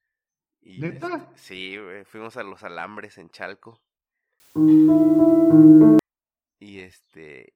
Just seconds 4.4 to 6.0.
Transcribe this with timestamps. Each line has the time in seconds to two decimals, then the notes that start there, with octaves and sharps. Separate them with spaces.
4.56 D#3
4.88 E4
5.19 E4
5.50 D#3
5.81 A3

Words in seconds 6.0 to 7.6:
Y este.